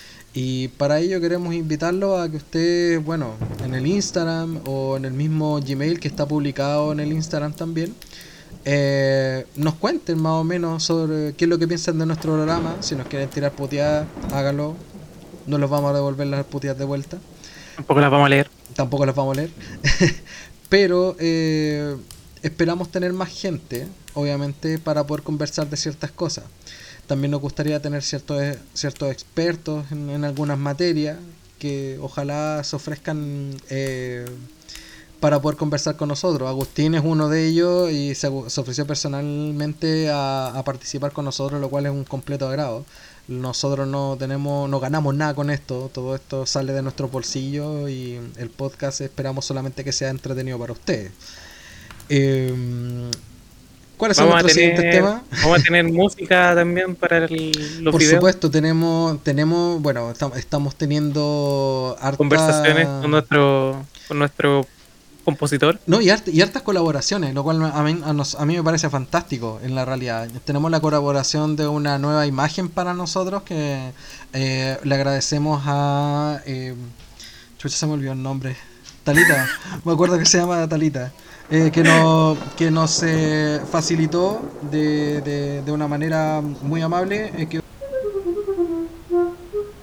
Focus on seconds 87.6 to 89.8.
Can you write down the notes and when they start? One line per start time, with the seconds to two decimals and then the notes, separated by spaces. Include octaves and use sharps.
87.81 C#5
87.92 C5
88.03 G#4
88.13 G4
88.24 F4
88.35 G#4
88.46 G4
88.57 F4
88.67 E4
89.10 F4
89.53 G#4